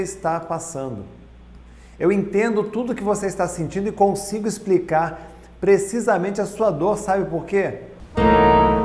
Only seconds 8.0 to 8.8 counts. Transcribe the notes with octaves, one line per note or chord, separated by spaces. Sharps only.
C2 C3 E3 F#3 A3 A#3 D#4 E4